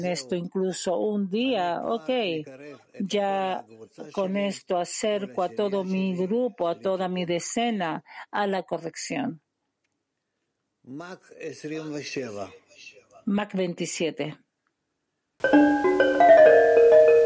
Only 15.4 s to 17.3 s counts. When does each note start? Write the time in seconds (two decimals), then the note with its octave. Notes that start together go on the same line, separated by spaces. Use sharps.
15.44 C#5
15.53 D4 D5
15.84 F#4
16.00 C#5
16.15 C#5
16.20 F5
16.29 E5
16.37 D#5
16.46 A#4 D5
16.77 A#4
16.92 D#5
17.08 A#4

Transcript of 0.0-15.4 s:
esto incluso un día, ok, ya con esto acerco a todo mi grupo, a toda mi decena a la corrección. Mac 27. Mac 27.